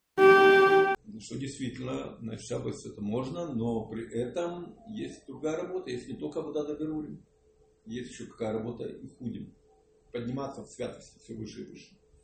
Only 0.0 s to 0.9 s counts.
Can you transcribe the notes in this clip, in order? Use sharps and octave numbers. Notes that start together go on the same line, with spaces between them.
G4